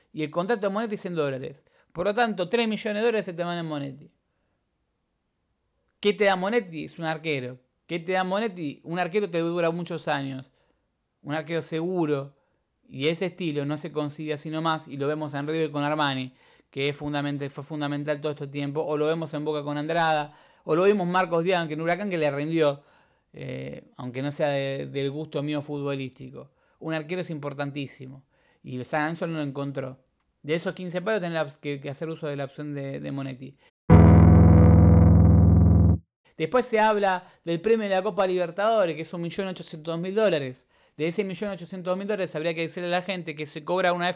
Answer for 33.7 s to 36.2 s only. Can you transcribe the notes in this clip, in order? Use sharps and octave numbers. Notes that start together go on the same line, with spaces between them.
E2 G#2 E3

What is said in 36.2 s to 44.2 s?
Después se habla del premio de la Copa Libertadores, que es 1.800.000 dólares. De ese 1.800.000 dólares habría que decirle a la gente que se cobra una vez